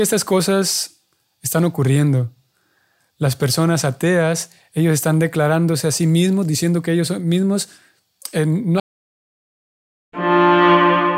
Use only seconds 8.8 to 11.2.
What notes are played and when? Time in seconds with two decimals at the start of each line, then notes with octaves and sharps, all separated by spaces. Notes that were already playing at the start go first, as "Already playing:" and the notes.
10.18 F3 D4